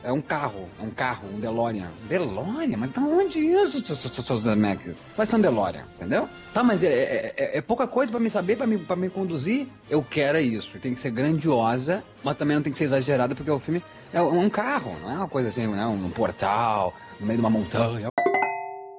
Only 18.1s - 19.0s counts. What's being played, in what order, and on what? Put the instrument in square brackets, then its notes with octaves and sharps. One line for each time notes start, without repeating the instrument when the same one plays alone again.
[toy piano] F5
G4
F#5
A5